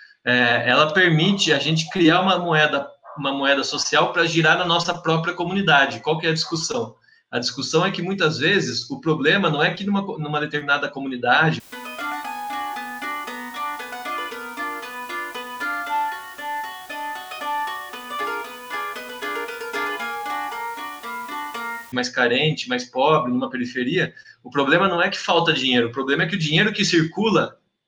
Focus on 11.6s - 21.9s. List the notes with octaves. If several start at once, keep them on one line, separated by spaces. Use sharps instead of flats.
B3 B4
D#5
D4 F#4 F5
F#5
B3 G#5
D4 F#4
B3
D4 F#4
B3 A#5
D4 F#4
B3 G#5
F#5
D4 F4 D#5
B4
B3 A#4
D4 F4
B3 B4
D4 F4
B3 B4
D4 F4 F5
D4
F#4
D4
F#4
D4 D#5
F#4
D#5
D4 D5
F#4
B3 B4
D5
D4 F4 G#4
A#4
B3 B4
D4 F4 G#4
B3 D#5
B4
D4 F4 G#4 B4
A#4
B3 A#4
A#4
D4 F4 G#4 A#4
B4
A#3 G#5
D4 F#4
A#3 A#5
D4 F#4
A#3 B5
D4 F#4
A#3 A#5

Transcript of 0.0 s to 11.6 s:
é, ela permite a gente criar uma moeda, uma moeda social para girar na nossa própria comunidade. Qual que é a discussão? A discussão é que muitas vezes o problema não é que numa, numa determinada comunidade